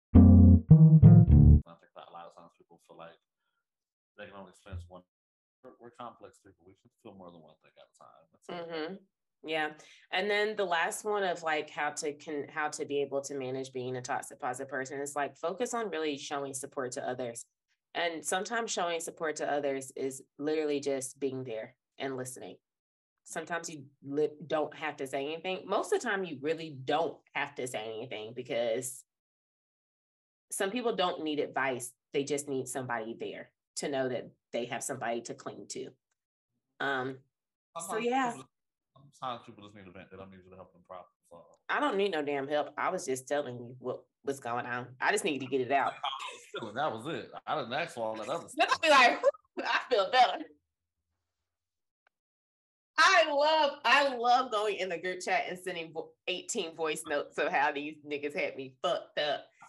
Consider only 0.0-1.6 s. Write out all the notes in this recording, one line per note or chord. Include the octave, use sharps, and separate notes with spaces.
F2 G3 A#3 C4
D#3 E3
A2 D#3 F3
D#1 D2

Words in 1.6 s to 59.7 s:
And I think that a lot of times people feel like they can only experience one. We're, we're complex people. We can feel more than one thing at a time. Mhm. Yeah. And then the last one of like how to can how to be able to manage being a toxic positive person is like focus on really showing support to others. And sometimes showing support to others is literally just being there and listening. Sometimes you li- don't have to say anything. Most of the time, you really don't have to say anything because some people don't need advice. They just need somebody there to know that they have somebody to cling to. Um, so yeah. Sometimes people just need a vent. They don't need you to help them problem solve. I don't need no damn help. I was just telling you what was going on. I just need to get it out. That was it. I didn't ask for all that other stuff. Be like, I feel better. I love, I love going in the group chat and sending 18 voice notes of how these niggas had me fucked up.